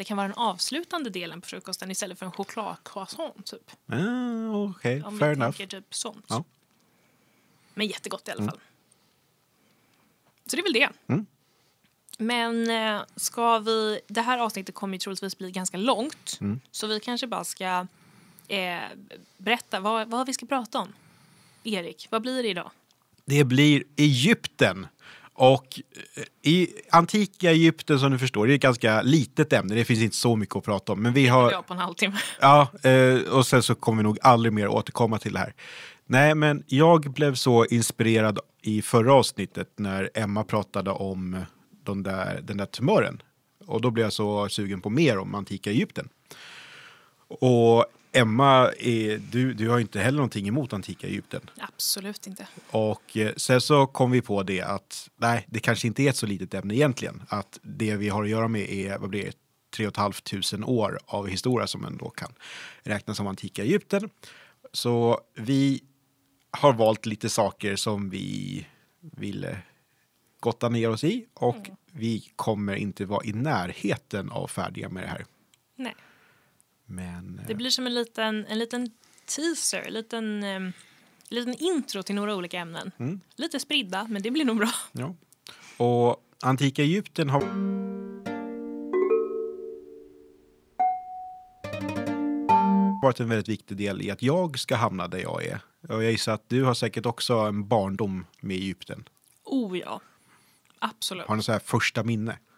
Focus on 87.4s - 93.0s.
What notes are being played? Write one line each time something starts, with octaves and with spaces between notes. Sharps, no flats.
G3 A#3 G4
A#3 D4
F#4
G4
A4
F#5
D4
D#4
D4
D#4
A#3 D4
A#3 D4
G3 A#3 A5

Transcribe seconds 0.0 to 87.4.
kan vara den avslutande delen på frukosten istället för en chokladcroissant, typ. Ah, Okej, Om fair enough. typ sånt. Ja. Men jättegott i alla fall. Så det är väl det. Mm. Men eh, ska vi... Det här avsnittet kommer ju troligtvis bli ganska långt. Mm. Så vi kanske bara ska eh, berätta vad, vad vi ska prata om. Erik, vad blir det idag? Det blir Egypten. Och eh, i antika Egypten som du förstår, det är ett ganska litet ämne. Det finns inte så mycket att prata om. Men vi har... Jag på en halvtimme. Ja, eh, och sen så kommer vi nog aldrig mer återkomma till det här. Nej, men jag blev så inspirerad i förra avsnittet när Emma pratade om den där, den där tumören. Och då blev jag så sugen på mer om antika Egypten. Och Emma, är, du, du har inte heller någonting emot antika Egypten. Absolut inte. Och eh, sen så kom vi på det att nej, det kanske inte är ett så litet ämne egentligen. Att det vi har att göra med är, vad blir det, tre och ett halvt tusen år av historia som ändå kan räknas som antika Egypten. Så vi har valt lite saker som vi ville gotta ner oss i och vi kommer inte vara i närheten av färdiga med det här. Nej. Men eh, Det blir som en liten, en liten teaser, en liten, eh, en liten intro till några olika ämnen. Mm. Lite spridda, men det blir nog bra. Ja. Och antika Egypten har